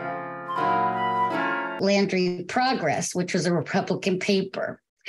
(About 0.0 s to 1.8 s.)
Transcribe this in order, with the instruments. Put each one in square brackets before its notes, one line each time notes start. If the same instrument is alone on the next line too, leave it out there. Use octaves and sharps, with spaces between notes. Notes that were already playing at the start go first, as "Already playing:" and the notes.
Already playing: [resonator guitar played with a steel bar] C#3 F3 A3 C4
[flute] C6
[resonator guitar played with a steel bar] A#2 F#3 A#3 D#4 [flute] B5
[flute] B5
[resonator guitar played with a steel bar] F3 A3 C#4 E4 [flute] A#5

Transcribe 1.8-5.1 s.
Landry Progress, which was a Republican paper.